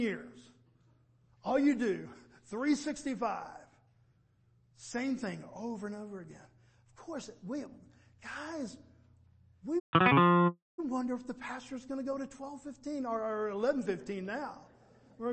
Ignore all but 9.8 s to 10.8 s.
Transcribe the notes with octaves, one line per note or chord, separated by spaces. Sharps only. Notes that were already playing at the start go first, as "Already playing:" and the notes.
E3
F#3
B3
C#3
F3